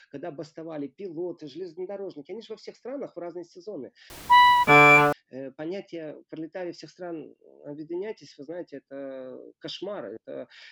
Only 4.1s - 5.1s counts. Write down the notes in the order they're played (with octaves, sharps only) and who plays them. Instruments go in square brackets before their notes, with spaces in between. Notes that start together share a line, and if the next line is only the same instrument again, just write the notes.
[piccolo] B5
[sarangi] D3 [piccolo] D7